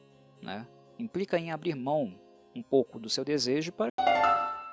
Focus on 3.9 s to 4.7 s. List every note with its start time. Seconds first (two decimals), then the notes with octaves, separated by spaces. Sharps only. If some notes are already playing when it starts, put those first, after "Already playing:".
3.98 F#5
4.07 F5
4.15 A5
4.24 E6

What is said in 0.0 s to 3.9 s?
Né? Implica em abrir mão um pouco do seu desejo para